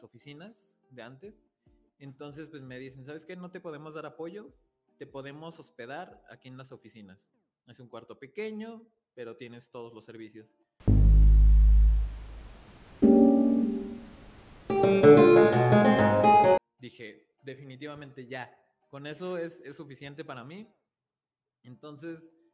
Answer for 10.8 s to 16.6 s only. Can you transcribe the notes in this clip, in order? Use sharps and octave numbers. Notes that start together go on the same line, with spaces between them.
G#1
G#3 A#3 C#4 D4 G4
G4
G3
D3
F4
G#3
B2
G#3
C4
G#2
G#4
F#3